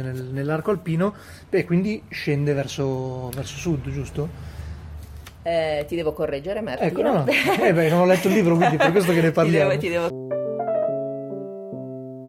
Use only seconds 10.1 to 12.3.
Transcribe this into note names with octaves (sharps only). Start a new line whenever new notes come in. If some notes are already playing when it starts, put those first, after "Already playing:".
Already playing: C3
D5
A3
F5
E5
D#5
E5
C#3
G3
C3